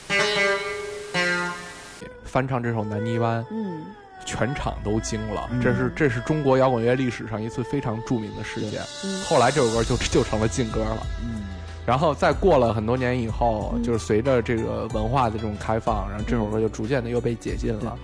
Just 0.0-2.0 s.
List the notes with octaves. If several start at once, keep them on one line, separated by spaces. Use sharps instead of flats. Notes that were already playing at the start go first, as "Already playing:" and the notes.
G3
G#3
G3
F3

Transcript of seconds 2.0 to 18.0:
翻唱这首《南泥湾》，嗯，全场都惊了。嗯。这是这是中国摇滚乐历史上一次非常著名的事件。嗯。后来这首歌就 就成了禁歌了。嗯，然后再过了很多年以后，嗯。就是随着这个文化的这种开放，然后这首歌就逐渐的又被解禁了。